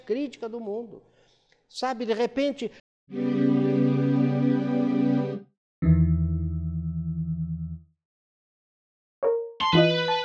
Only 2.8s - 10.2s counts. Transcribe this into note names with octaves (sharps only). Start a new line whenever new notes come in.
C#3 G3 B3 G4
E2 D#3 E3
A#4 C#5
A5 C6
E3 F4 B4 D#5
A5